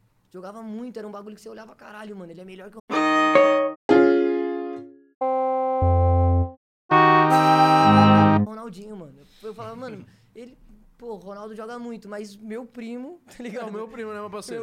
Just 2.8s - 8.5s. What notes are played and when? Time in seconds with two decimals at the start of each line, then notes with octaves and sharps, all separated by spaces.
2.90 D#3 D#5
3.35 C#5
3.89 C#4 F4 G#4
5.21 C4
5.82 F2
6.91 D#3 D#4 F#4 G4
7.31 C4 G5
7.81 G#2